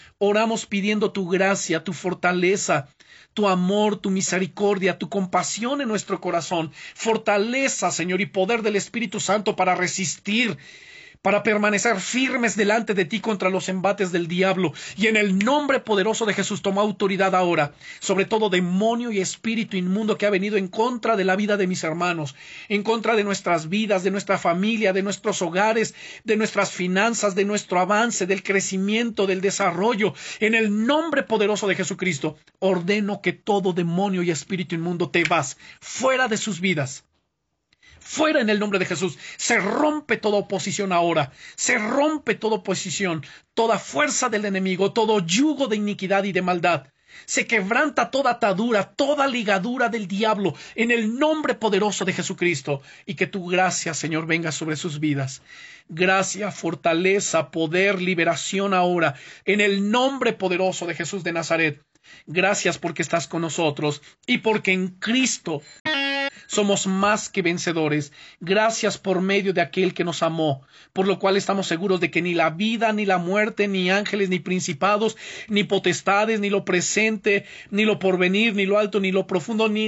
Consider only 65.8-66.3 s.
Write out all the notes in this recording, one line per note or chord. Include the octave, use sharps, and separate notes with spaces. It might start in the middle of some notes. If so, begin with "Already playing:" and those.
D#4
C#4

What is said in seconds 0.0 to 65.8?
Oramos pidiendo tu gracia, tu fortaleza, tu amor, tu misericordia, tu compasión en nuestro corazón, fortaleza, Señor, y poder del Espíritu Santo para resistir para permanecer firmes delante de ti contra los embates del diablo. Y en el nombre poderoso de Jesús toma autoridad ahora sobre todo demonio y espíritu inmundo que ha venido en contra de la vida de mis hermanos, en contra de nuestras vidas, de nuestra familia, de nuestros hogares, de nuestras finanzas, de nuestro avance, del crecimiento, del desarrollo. En el nombre poderoso de Jesucristo ordeno que todo demonio y espíritu inmundo te vas fuera de sus vidas Fuera en el nombre de Jesús. Se rompe toda oposición ahora. Se rompe toda oposición, toda fuerza del enemigo, todo yugo de iniquidad y de maldad. Se quebranta toda atadura, toda ligadura del diablo en el nombre poderoso de Jesucristo y que tu gracia, Señor, venga sobre sus vidas. Gracia, fortaleza, poder, liberación ahora en el nombre poderoso de Jesús de Nazaret. Gracias porque estás con nosotros y porque en Cristo